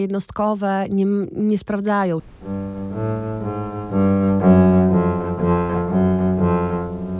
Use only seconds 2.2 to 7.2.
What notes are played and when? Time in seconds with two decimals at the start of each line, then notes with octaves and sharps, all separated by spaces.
2.42 G2
2.92 A2
3.41 G#2
3.90 G2
4.40 F#2
4.89 F2
5.39 F2
5.88 F#2
6.39 F2
6.88 F#2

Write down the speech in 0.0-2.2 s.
jednostkowe nie, nie sprawdzają